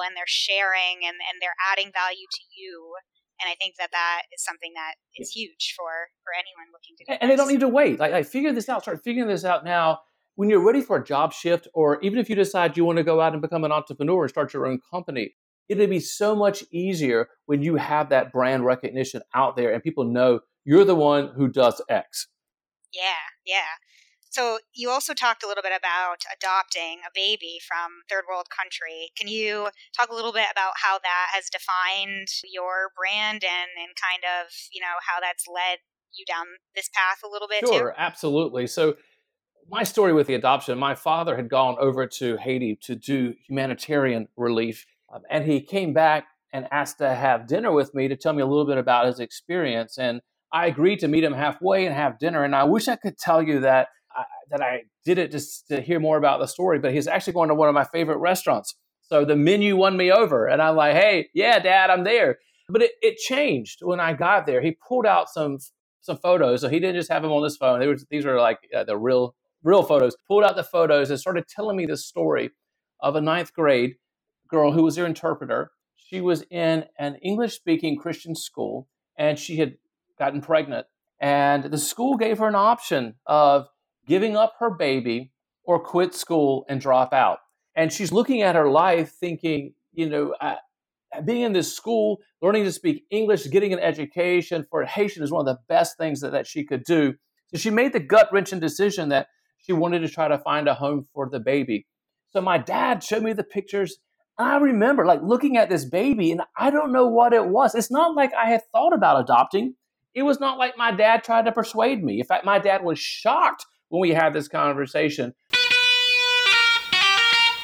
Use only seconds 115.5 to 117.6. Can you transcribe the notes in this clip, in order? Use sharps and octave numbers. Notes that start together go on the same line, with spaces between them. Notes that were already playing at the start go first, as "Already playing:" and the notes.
B4
B4
G4
A#4
F#4
G4
A#4
A#4